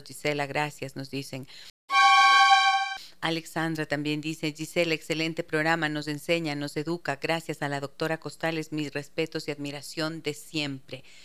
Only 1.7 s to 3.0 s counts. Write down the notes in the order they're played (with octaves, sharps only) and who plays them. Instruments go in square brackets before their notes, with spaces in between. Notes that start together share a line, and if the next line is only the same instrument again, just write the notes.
[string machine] G5 [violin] C#6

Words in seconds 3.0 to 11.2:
Alexandra también dice, Gisela, excelente programa, nos enseña, nos educa. Gracias a la doctora Costales, mis respetos y admiración de siempre.